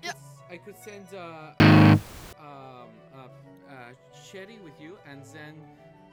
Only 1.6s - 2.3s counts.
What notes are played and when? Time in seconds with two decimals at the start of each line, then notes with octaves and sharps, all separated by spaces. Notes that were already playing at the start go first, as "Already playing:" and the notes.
Already playing: G#2 D#3 A#3 D#4